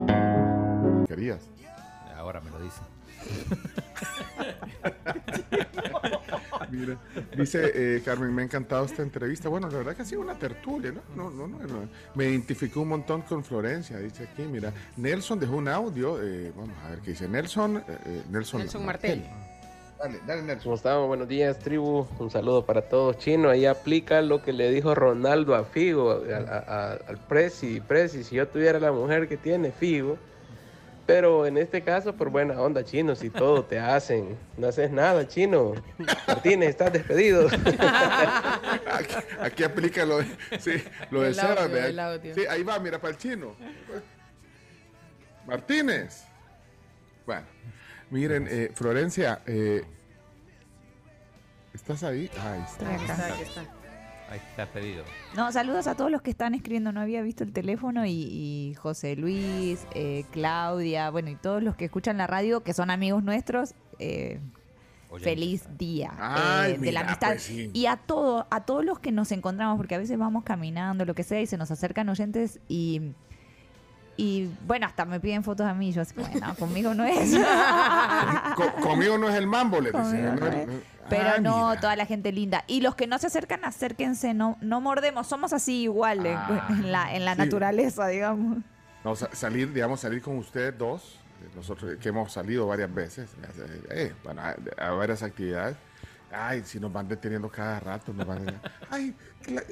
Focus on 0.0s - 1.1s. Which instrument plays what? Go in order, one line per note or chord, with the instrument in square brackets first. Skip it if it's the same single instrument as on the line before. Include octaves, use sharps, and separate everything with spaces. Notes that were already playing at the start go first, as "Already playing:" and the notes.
Already playing: [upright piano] E2 B2 F#3
[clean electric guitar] G#2
[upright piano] C#2 C#3 G#3
C#3 F#3 C#4 F#4